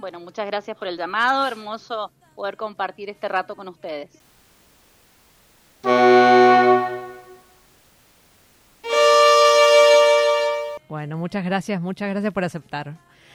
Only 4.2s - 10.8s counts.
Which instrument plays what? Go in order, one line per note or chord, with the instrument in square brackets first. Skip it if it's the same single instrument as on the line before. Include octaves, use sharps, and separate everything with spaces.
[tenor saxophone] B2 [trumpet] F#4
[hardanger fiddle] A#4 D5